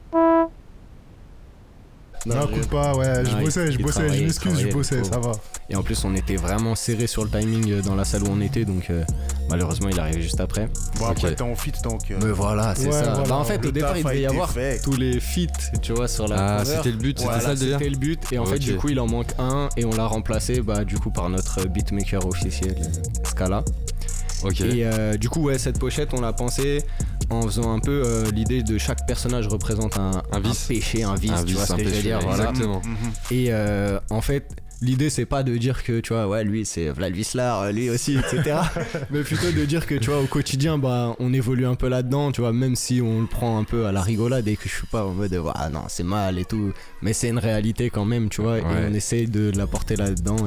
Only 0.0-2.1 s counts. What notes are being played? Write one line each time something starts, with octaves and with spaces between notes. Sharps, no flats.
E4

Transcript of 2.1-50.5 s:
Non, je- écoute pas, ouais, je Non, bossais, je bossais, je m'excuse, je bossais, ça va. Et en plus, on était vraiment serré sur le timing euh, dans la salle où on était, donc euh, malheureusement, il est arrivé juste après. Bon, après, Ok. t'es en fit, donc. euh, Mais voilà, c'est Ouais, ça. voilà. Bah, en fait, Le au départ, il devait y avoir fait. tous les feats, tu vois, sur la Ah, cover. c'était le but, c'était Voilà, ça C'était le but, et en fait, du coup, il en manque un, et on l'a remplacé, bah, du coup, par notre beatmaker officiel, euh, Scala. Et euh, du coup, ouais, cette pochette, on l'a pensé en faisant un peu euh, l'idée de chaque personnage représente un, Un vice. péché, un vice, Un tu vice, vois ce un que je veux dire, voilà. exactement. Mhm. Et euh, en fait, l'idée c'est pas de dire que tu vois, ouais, lui c'est Vlad Vislar, lui aussi, etc. mais plutôt de dire que tu vois, au quotidien, bah, on évolue un peu là-dedans, tu vois, même si on le prend un peu à la rigolade et que je suis pas en mode, ah non, c'est mal et tout. Mais c'est une réalité quand même, tu vois, Ouais. et on essaye de l'apporter là-dedans.